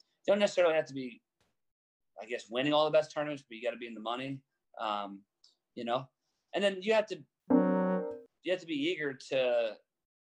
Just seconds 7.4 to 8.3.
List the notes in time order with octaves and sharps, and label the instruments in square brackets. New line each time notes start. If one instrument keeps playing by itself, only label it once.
[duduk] F#3 [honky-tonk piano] C4 D4 A#4